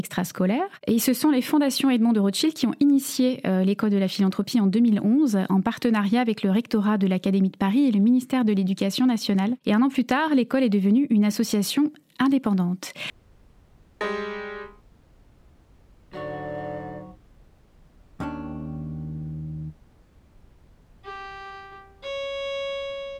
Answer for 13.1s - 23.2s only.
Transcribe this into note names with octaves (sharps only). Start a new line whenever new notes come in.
G3 G#3
G#2 D3 F#3 F#4 C#5 D5
D#2 D#3 C#4 D4
G4
C#5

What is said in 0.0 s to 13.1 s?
extrascolaires. Et ce sont les fondations Edmond de Rothschild qui ont initié euh, l'école de la philanthropie en 2011 en partenariat avec le rectorat de l'Académie de Paris et le ministère de l'Éducation nationale. Et un an plus tard, l'école est devenue une association indépendante.